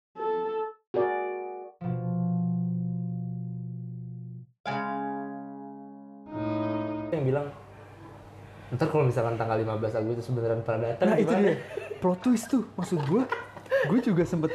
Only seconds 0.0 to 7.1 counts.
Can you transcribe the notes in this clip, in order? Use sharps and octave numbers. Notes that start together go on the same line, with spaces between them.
A4
F#4 G#4 A#4 D5
B2 F3
C#3 G#3 F5
A2 D#4